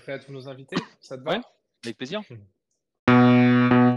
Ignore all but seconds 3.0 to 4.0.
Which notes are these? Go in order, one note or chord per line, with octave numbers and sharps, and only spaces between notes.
B2
B2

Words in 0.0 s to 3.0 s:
fait à tous nos invités. Ça te va? Ouais, avec plaisir.